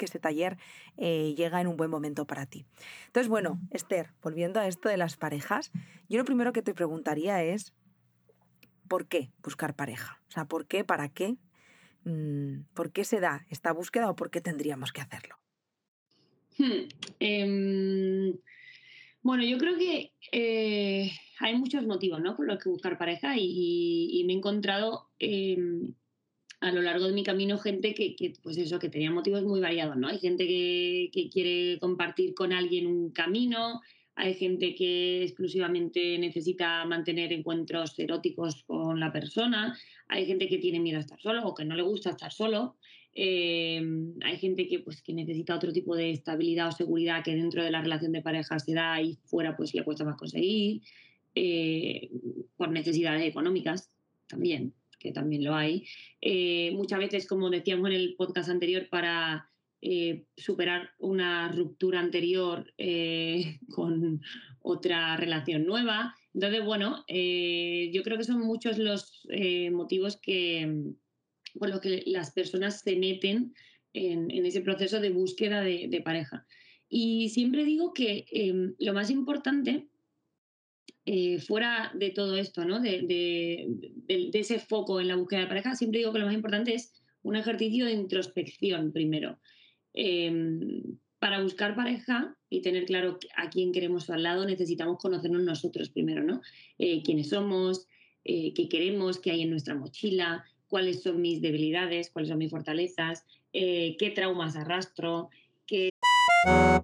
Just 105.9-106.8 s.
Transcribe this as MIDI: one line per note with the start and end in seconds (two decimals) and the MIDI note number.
106.04 106.27 83
106.29 106.43 77
106.46 106.77 40
106.46 106.77 54
106.46 106.77 78